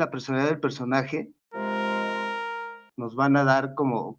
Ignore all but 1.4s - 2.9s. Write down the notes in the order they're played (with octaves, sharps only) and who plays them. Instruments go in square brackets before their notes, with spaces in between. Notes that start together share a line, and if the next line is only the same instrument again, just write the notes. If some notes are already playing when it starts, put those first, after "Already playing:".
[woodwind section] C3 F3 G#3 [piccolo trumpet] A#4